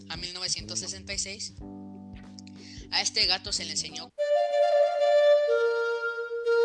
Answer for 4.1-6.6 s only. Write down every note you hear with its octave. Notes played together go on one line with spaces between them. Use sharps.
D5
F5
D5
F5
D5
F5
D5
A#4
A#4